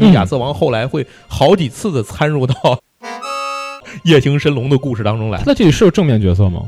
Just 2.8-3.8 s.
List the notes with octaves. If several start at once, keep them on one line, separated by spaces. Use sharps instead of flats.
G#3 A#3 B3
C#4 D#6 E6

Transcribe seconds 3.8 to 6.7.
夜行神龙的故事当中来他。这里是有正面角色吗？